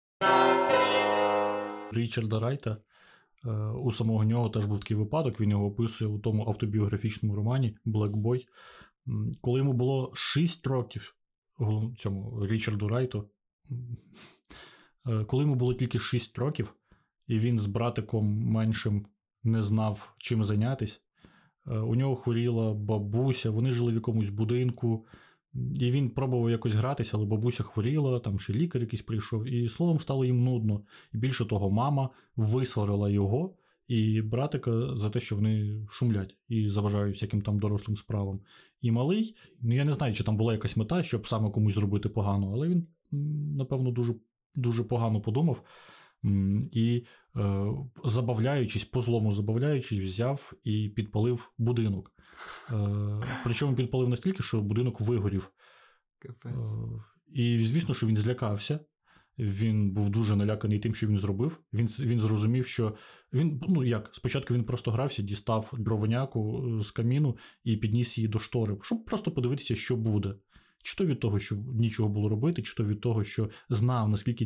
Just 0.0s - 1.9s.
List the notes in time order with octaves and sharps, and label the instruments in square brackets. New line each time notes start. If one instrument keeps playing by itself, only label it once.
[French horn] C3 [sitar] F#3 F4
[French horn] G#2 [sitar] C4 B4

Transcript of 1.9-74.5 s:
Річарда Райта Е, у самого нього теж був такий випадок, він його описує у тому автобіографічному романі Boy. Коли йому було 6 років цьому Річарду Райту, е, коли йому було тільки 6 років, і він з братиком меншим не знав, чим зайнятися, е, у нього хворіла бабуся, вони жили в якомусь будинку. І він пробував якось гратися, але бабуся хворіла, там ще лікар якийсь прийшов, і словом стало їм нудно. І більше того, мама висварила його і братика за те, що вони шумлять і заважають всяким там дорослим справам. І малий, ну я не знаю, чи там була якась мета, щоб саме комусь зробити погано, але він, напевно, дуже, дуже погано подумав. І, е, забавляючись, по злому забавляючись, взяв і підпалив будинок. Е, Причому підпалив настільки, що будинок вигорів. Капець. Е, і звісно, що він злякався. Він був дуже наляканий тим, що він зробив. Він він зрозумів, що він ну як спочатку він просто грався, дістав дровоняку з каміну і підніс її до штори, щоб просто подивитися, що буде. Чи то від того, що нічого було робити, чи то від того, що знав, наскільки